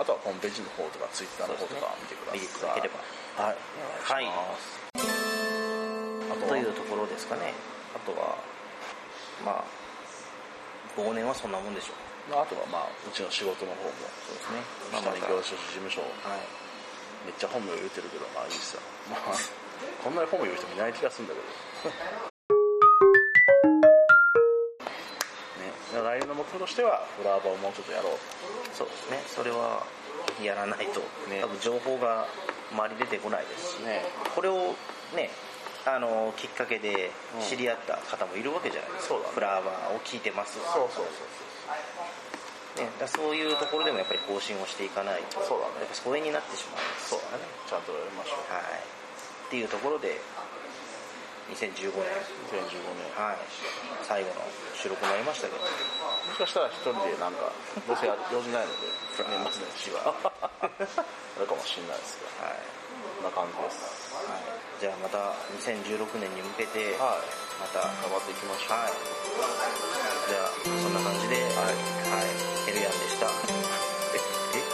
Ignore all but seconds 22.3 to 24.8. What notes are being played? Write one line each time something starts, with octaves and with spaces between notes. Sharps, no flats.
G#4
D#6
G4
A6
B6
C#5
D#4
D#5
F6
A#4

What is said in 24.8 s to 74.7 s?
ね来年の目標としてはフラワーをもうちょっとやろうそうですねそれはやらないと、ね多分情報が周り出てこないですしとねこれをねあのきっかけで知り合った方もいるわけじゃないですか、そうだね。フラワーを聞いてます。そうそうね、だからそういうところでもやっぱり更新をしていかないとそうだね。やっぱ疎遠になってしまうんですそうそうだね。ちゃんとやりましょう。はい。っていうところで 2015年。2015年。はい。最後の収録になりましたけど。もしかしたら一人でなんかどうせ用事ないので年末年始は。あるかもしれないですけど。はい、こんな感じです。はい、じゃあまた 2016年に向けてはい。また頑張っていきましょう。はい。じゃあそんな感じではい、はい、ヘルヤンでした。え